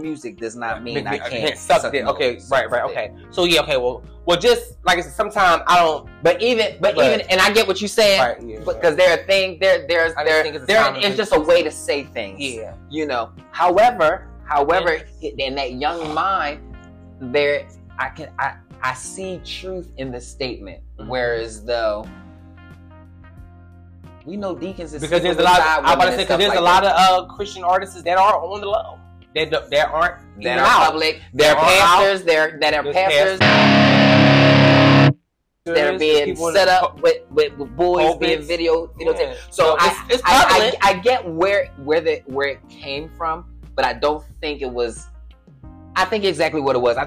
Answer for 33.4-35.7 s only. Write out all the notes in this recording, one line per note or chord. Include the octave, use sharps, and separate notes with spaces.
C#2 G#2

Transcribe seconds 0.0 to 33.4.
music does not mean I can't suck it. no, Okay, suck right, right, okay. So yeah, okay, well, well, just like I said, sometimes I don't. But even, but, But- even, and I get what you're saying. Right, yeah, Because there are things, there, there's, there, think it's there, it's just a way to say things. yeah, you know. However, however, in that young mind, there, I can, I, I see truth in the statement. Mhm. Whereas though, we know deacons is because there's a lot. I'm about to say because there's like a lot of uh, Christian artists that are on the low. That that that aren't that are out. public. They're pastors. They're that are There's pastors.